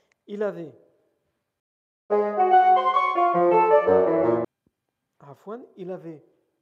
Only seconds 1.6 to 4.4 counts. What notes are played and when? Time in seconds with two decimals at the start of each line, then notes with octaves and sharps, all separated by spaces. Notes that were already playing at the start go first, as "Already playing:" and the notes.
2.10 G#3
2.38 F#4
2.52 F#5
2.76 C6
2.94 C#6
3.15 F4
3.34 F3
3.51 A4
3.71 D5
3.86 F#2
4.06 E3
4.23 A#2